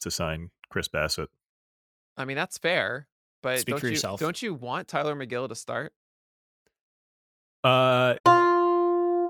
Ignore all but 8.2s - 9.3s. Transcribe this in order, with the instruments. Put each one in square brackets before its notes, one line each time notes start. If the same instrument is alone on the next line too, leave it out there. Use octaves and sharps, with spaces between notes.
[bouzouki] F4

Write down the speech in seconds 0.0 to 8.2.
to sign Chris Bassitt. I mean, that's fair, but Speak don't for you yourself. don't you want Tylor Megill to start? Uh,